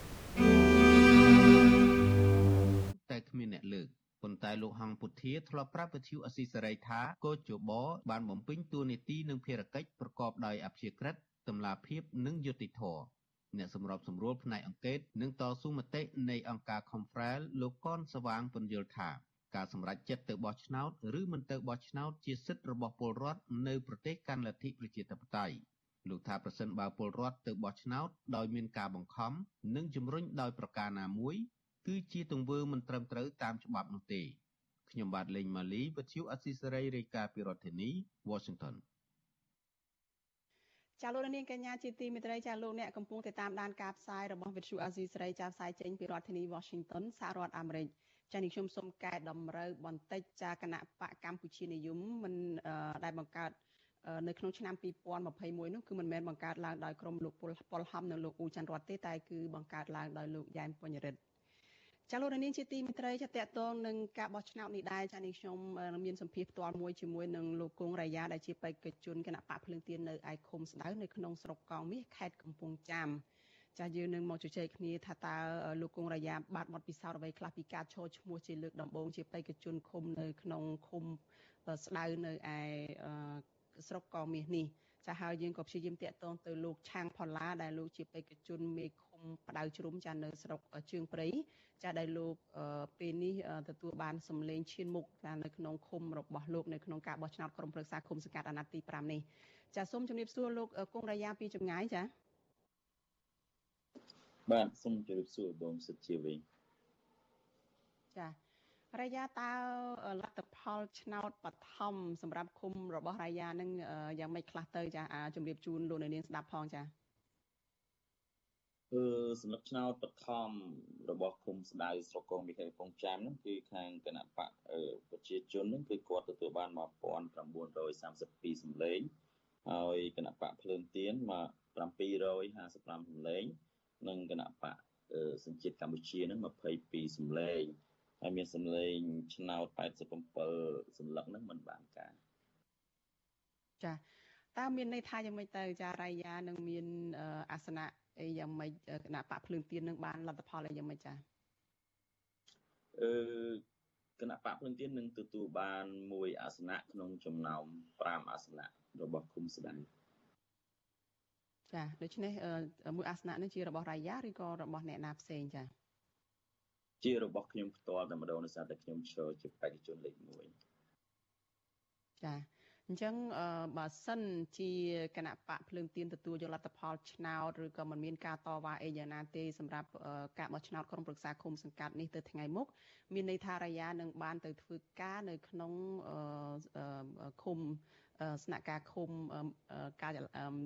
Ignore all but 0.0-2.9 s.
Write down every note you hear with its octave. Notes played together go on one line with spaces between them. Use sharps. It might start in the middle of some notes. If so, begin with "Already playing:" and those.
D#2 F#3 A3 B3 G4
B1 G3
G2